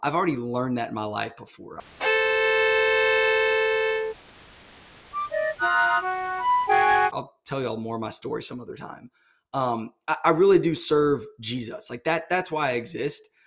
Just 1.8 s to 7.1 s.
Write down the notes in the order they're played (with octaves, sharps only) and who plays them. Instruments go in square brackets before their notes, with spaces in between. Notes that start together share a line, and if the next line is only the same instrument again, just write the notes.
[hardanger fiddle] A4 C5
[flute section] D6
D5 D#5
F4 A#5 D#6 F#6
F#4
B5
F#4 G#4 G5 G#5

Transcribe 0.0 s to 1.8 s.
I've already learned that in my life before.